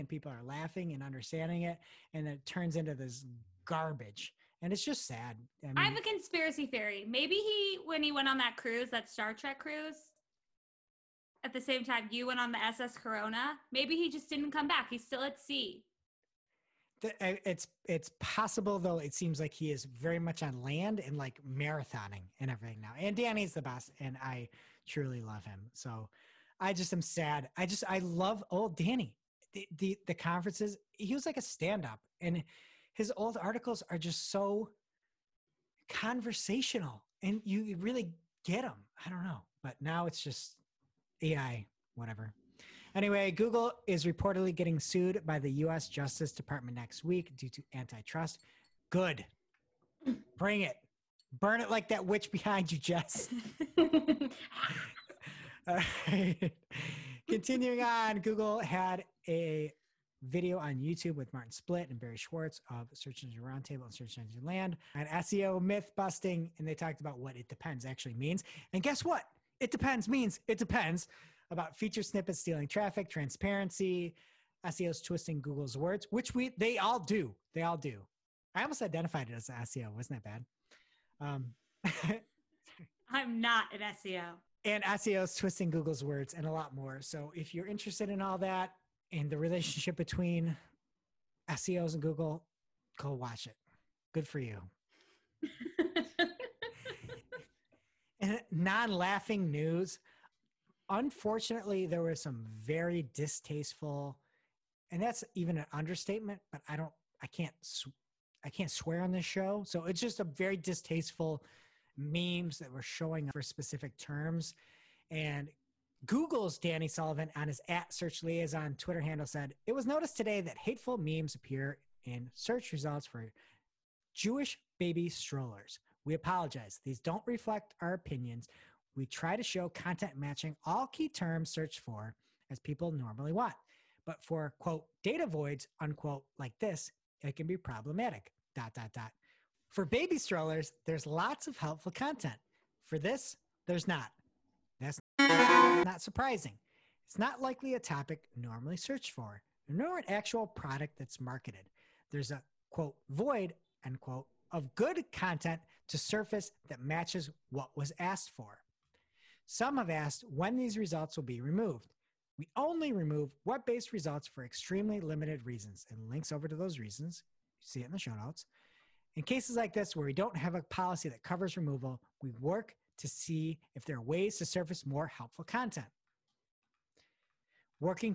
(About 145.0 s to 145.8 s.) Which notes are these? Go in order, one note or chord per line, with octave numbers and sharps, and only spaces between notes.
C#4
E3
B3
F3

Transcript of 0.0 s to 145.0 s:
and people are laughing and understanding it and it turns into this garbage and it's just sad. I, mean, I have a conspiracy theory. Maybe he, when he went on that cruise, that Star Trek cruise, at the same time you went on the SS Corona, maybe he just didn't come back. He's still at sea. Uh, it's it's possible though. It seems like he is very much on land and like marathoning and everything now. And Danny's the best, and I truly love him. So I just am sad. I just I love old Danny. The the, the conferences. He was like a stand up, and his old articles are just so conversational and you really get them. I don't know, but now it's just AI, whatever. Anyway, Google is reportedly getting sued by the US Justice Department next week due to antitrust. Good. Bring it. Burn it like that witch behind you, Jess. All right. Continuing on, Google had a video on YouTube with Martin Splitt and Barry Schwartz of Search Engine Roundtable and Search Engine Land and SEO myth busting. And they talked about what it depends actually means. And guess what? It depends means it depends about feature snippets stealing traffic, transparency, SEO's twisting Google's words, which we they all do. They all do. I almost identified it as SEO. Wasn't that bad? Um, I'm not an SEO. And SEO's twisting Google's words and a lot more. So if you're interested in all that and the relationship between SEOs and Google, go watch it. Good for you. and non-laughing news. Unfortunately, there was some very distasteful, and that's even an understatement. But I don't, I can't, I can't swear on this show. So it's just a very distasteful memes that were showing up for specific terms. And Google's Danny Sullivan on his at search liaison Twitter handle said, It was noticed today that hateful memes appear in search results for Jewish baby strollers. We apologize. These don't reflect our opinions. We try to show content matching all key terms searched for as people normally want. But for quote data voids, unquote, like this, it can be problematic. Dot dot dot. For baby strollers, there's lots of helpful content. For this, there's not. That's